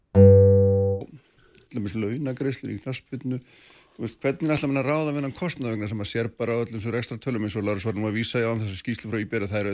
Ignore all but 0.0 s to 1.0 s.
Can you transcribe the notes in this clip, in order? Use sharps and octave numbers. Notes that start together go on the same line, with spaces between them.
G2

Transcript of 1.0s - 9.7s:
þaka á launagreyslir í knaspinu hvernig ætla mann að ráða við hann kostnaðugna sem að sér bara öllum svo ekstra tölum eins og Lára Svarnum að vísa í án þessu skýslu frá Íbera það eru